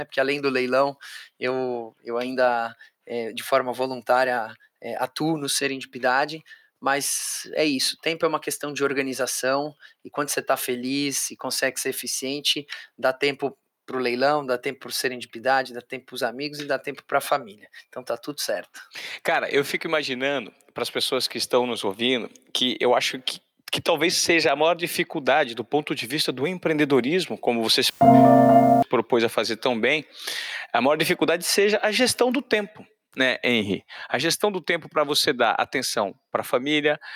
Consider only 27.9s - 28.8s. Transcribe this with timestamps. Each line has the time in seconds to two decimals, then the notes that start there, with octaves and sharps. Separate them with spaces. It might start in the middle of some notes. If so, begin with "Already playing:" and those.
28.01 C3 A#3 F5
28.25 D5
28.49 F5